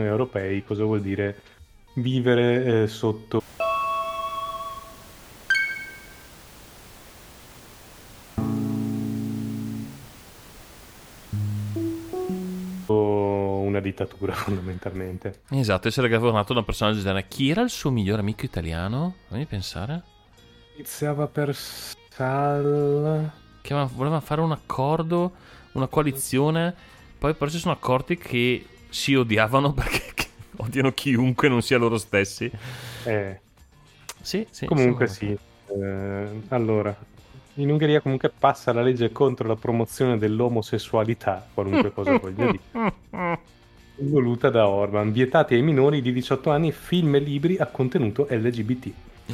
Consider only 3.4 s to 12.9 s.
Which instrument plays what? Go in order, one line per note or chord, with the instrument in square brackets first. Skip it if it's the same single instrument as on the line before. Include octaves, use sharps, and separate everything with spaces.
[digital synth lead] E5 [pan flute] C#6
[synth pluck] G6 C#7
[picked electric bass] A2 C#3
[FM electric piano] G#2
E4
F#4
F#3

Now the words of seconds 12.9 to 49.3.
una dittatura, fondamentalmente. Esatto, essere governato da un personaggio genere. Chi era il suo migliore amico italiano? Fammi pensare. Iniziava per Sal... Che voleva fare un accordo, una coalizione. Poi però si sono accorti che si odiavano perché odiano chiunque non sia loro stessi. Eh, Sì, sì. comunque insomma. sì. Eh, allora, in Ungheria comunque passa la legge contro la promozione dell'omosessualità, qualunque cosa voglia dire. voluta da Orban, vietati ai minori di 18 anni film e libri a contenuto LGBT.